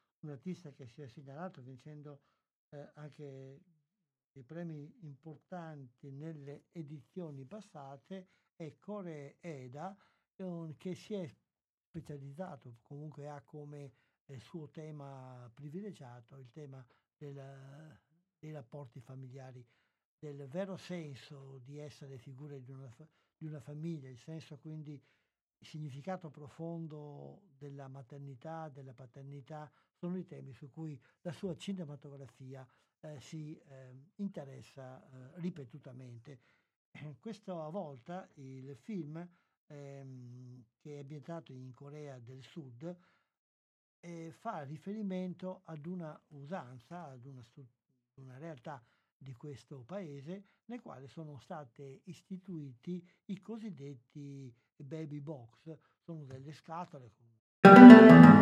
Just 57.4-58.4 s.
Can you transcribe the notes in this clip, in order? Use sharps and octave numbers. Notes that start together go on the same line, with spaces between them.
G3
B3
A3
E2
G#2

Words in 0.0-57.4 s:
un artista che si è segnalato vincendo eh, anche dei premi importanti nelle edizioni passate, è Kore Eda, che si è specializzato, comunque ha come eh, suo tema privilegiato il tema del, dei rapporti familiari del vero senso di essere figure di una, di una famiglia, il senso quindi, il significato profondo della maternità, della paternità, sono i temi su cui la sua cinematografia eh, si eh, interessa eh, ripetutamente. Questa volta il film ehm, che è ambientato in Corea del Sud eh, fa riferimento ad una usanza, ad una, una realtà di questo paese nel quale sono state istituiti i cosiddetti baby box, sono delle scatole,